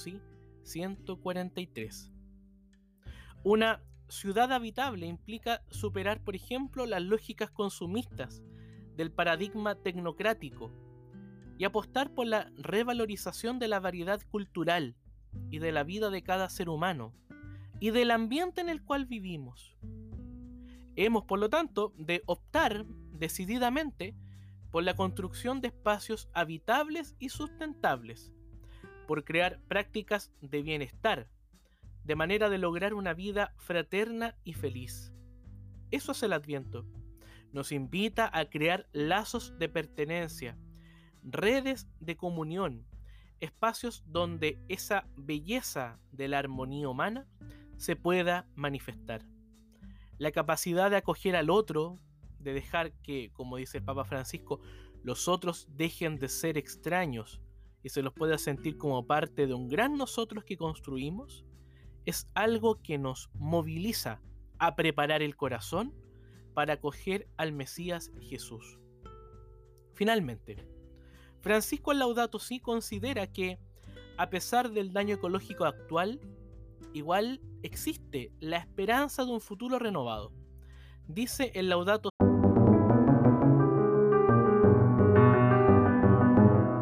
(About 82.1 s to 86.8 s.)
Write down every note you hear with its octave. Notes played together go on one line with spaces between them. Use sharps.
G2 B3
G3
G2
A#2 E4
G#2
E4
A#2 B3
A#2 C#3
B2 E4
C#3 E4
G4
G#3
G#3
G4
A#2 G4
G#3
G2 B2
B2
G2 G#3
B2
B2
G4
G2 B3
B3
G2 B2
B3
G#2 B2
E4